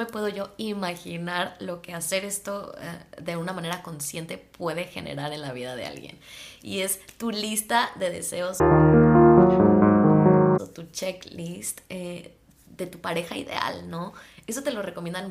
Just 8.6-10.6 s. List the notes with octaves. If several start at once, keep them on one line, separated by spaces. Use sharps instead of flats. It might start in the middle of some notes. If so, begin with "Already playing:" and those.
Already playing: D#2 A#3 F4
D#3
A#3
F4
F#3
G#2
G#2
D#3
F#3